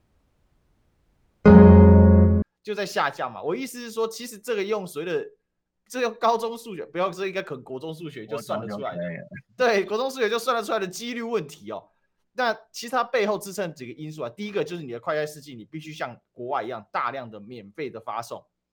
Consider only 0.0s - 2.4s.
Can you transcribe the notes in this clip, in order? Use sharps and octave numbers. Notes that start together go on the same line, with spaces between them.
F2 F#3 G#3